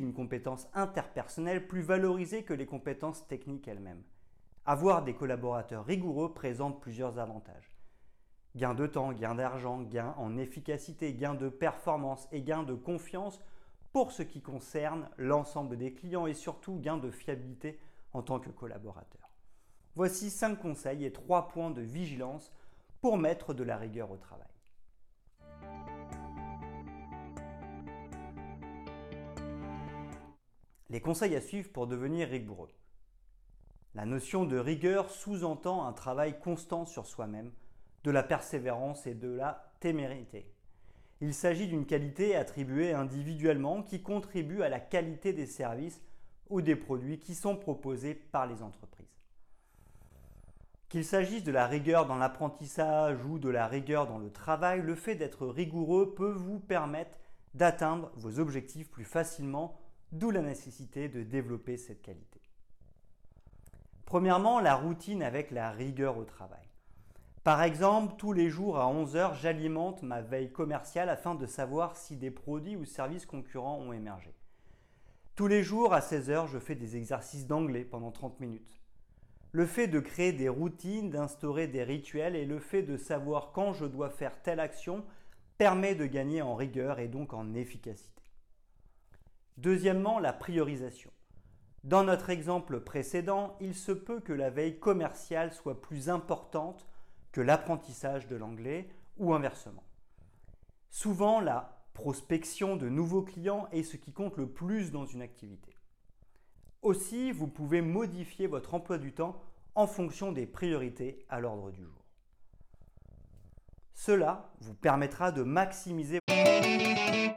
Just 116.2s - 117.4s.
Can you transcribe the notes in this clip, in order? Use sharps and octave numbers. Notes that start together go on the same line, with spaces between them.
F#3 D4
G#3 E4
A3 F#4
A3
F#4
G#3
E4
A3